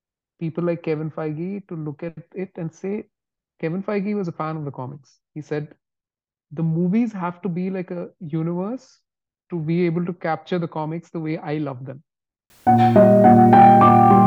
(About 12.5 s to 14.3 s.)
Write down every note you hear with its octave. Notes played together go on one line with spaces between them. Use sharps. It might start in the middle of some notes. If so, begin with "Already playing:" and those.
A#2 F#5
G3 D#5
A#2 F#5
G3 G5
A#2 D6
G3 C6